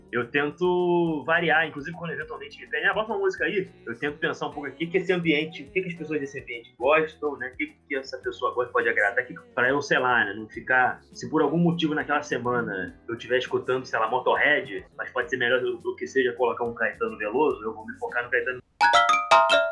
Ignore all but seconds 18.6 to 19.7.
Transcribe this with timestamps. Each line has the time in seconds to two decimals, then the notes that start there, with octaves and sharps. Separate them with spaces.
18.81 G#5 A#5 F#6 G#6
18.93 D5 F5 E6 F6 B6 G7
19.09 D#6 D7
19.31 E5 G#5 A#5 C6 D#6 F6
19.50 D5 E5 F6 E7 G7